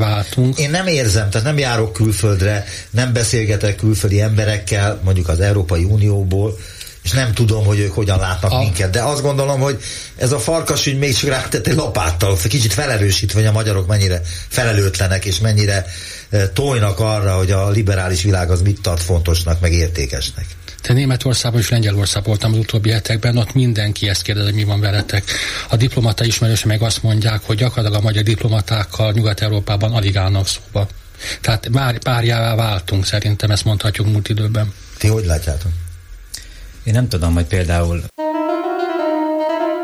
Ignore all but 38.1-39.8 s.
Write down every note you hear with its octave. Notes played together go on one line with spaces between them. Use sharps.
D#4
E4
F4
F#4
F4
E4
D#4
D#4
E4
F4